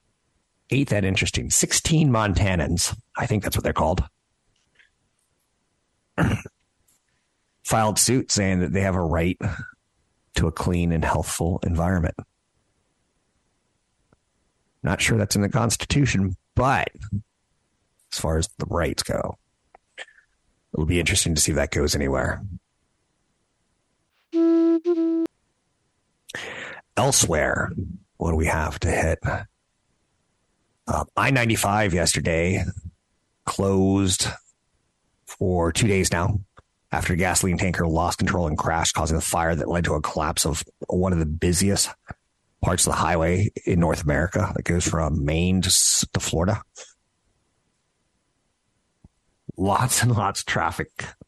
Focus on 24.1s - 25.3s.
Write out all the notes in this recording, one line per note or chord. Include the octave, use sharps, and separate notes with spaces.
E4
F4
E4